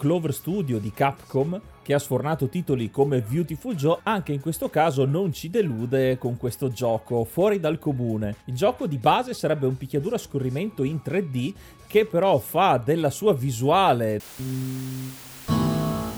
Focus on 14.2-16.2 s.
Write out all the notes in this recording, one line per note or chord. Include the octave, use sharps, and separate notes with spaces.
C3
A1 F#2 D#3 E3 A3 B3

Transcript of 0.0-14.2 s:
Clover Studio di Capcom, che ha sfornato titoli come Beautiful Joe, anche in questo caso non ci delude con questo gioco fuori dal comune. Il gioco di base sarebbe un picchiaduro a scorrimento in 3D che però fa della sua visuale,